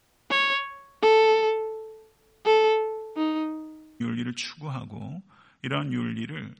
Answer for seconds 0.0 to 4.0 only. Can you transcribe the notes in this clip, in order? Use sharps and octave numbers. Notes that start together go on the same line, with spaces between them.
C#5
A4
A4
D#4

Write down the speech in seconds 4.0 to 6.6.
윤리를 추구하고 이러한 윤리를